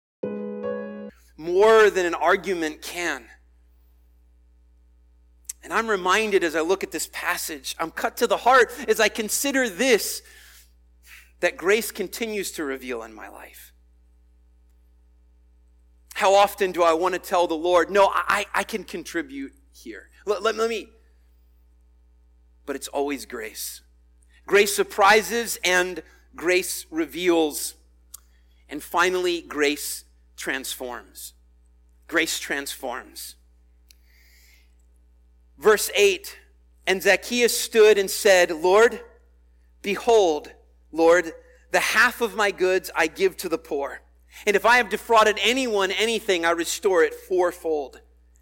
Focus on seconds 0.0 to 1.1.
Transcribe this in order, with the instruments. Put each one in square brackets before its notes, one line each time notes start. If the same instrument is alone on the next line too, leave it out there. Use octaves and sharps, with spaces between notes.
[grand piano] G#3 [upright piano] B4
[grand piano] B4 [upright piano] C#5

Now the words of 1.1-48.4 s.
more than an argument can. And I'm reminded as I look at this passage, I'm cut to the heart as I consider this that grace continues to reveal in my life. How often do I want to tell the Lord, no, I, I can contribute here? Let, let, let me. But it's always grace. Grace surprises and grace reveals. And finally, grace transforms. Grace transforms. Verse 8 And Zacchaeus stood and said, Lord, behold, Lord, the half of my goods I give to the poor. And if I have defrauded anyone anything, I restore it fourfold.